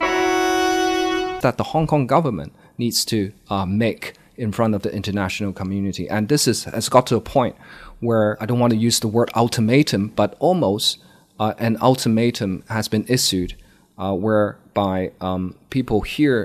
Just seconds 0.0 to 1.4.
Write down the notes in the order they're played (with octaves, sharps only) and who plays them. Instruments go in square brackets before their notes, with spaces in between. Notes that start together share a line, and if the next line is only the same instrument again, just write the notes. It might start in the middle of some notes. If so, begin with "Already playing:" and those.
[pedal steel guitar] E4 C#5 A#5 [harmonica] F#4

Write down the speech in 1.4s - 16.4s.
that the Hong Kong government needs to uh, make in front of the international community. And this is, has got to a point where I don't want to use the word ultimatum, but almost uh, an ultimatum has been issued uh, whereby um, people here